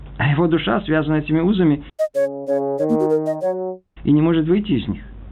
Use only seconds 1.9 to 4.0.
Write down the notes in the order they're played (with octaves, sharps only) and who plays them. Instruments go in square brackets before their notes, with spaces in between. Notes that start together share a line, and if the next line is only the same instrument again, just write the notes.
[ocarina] D#5
[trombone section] C#3 [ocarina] C#5
[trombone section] C#3 [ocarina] C#5
[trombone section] D#3 [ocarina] C#5
[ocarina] A#3
F#4
A#4
D#5
[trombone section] F#3 [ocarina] C#5